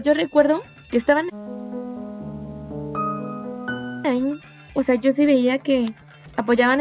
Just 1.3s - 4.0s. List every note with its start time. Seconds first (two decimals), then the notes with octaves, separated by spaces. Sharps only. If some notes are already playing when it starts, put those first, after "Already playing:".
Already playing: G#3
1.46 B3
1.72 B3
1.96 G#3
2.20 D2
2.45 G#3
2.70 D3
2.95 G#3 D#6
3.19 B3
3.44 B3
3.68 B2 F#6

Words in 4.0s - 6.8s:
ahí, o sea, yo sí veía que apoyaban